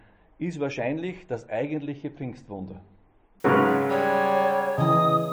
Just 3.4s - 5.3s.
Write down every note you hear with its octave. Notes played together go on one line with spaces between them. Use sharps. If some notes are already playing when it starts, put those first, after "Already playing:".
G#2 C#3 F#3 A#4 B4
G3 C#5
C#3 E3 D#5 D#6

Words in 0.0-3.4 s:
ist wahrscheinlich das eigentliche Pfingstwunder,